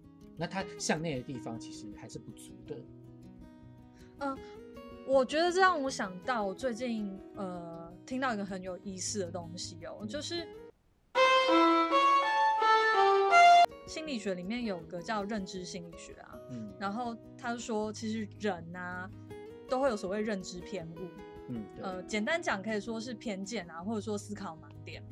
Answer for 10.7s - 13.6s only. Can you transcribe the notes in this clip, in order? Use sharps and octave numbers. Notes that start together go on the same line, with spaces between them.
C5
E4
C#5
A5
A4
G4
F5